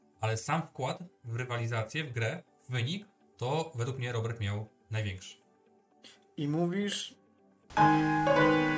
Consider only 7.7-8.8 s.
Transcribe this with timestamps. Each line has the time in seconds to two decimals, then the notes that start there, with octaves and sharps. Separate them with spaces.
7.77 D#3 G#3 G#5
8.27 C#5
8.36 D#3 G#3 B4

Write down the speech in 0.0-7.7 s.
Ale sam wkład w rywalizację, w grę, w wynik, to według mnie Robert miał największy. I mówisz,